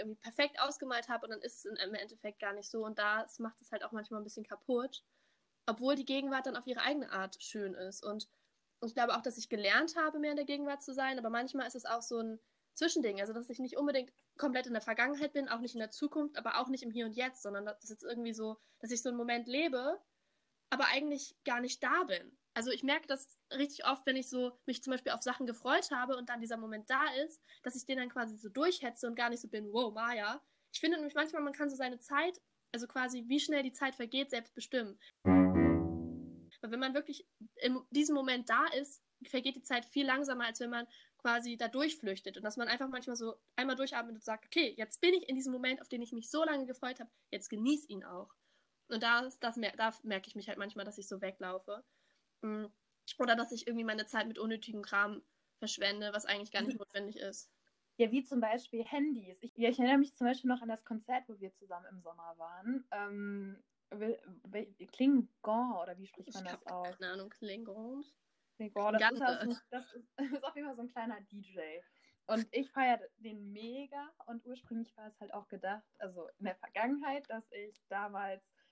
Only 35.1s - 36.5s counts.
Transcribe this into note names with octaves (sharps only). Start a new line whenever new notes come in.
F#2
E2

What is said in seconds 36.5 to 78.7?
Weil wenn man wirklich in diesem Moment da ist, vergeht die Zeit viel langsamer, als wenn man quasi da durchflüchtet. Und dass man einfach manchmal so einmal durchatmet und sagt, okay, jetzt bin ich in diesem Moment, auf den ich mich so lange gefreut habe, jetzt genieß ihn auch. Und da, das, da merke ich mich halt manchmal, dass ich so weglaufe. Mhm. Oder dass ich irgendwie meine Zeit mit unnötigem Kram verschwende, was eigentlich gar nicht notwendig ist. Ja, wie zum Beispiel Handys. Ich, ja, ich erinnere mich zum Beispiel noch an das Konzert, wo wir zusammen im Sommer waren. Ähm, Klingon, oder wie spricht man das aus? Keine Ahnung, Klingon. Klingon, das, ist, also, das ist, ist auf jeden Fall so ein kleiner DJ. Und ich feiere den mega und ursprünglich war es halt auch gedacht, also in der Vergangenheit, dass ich damals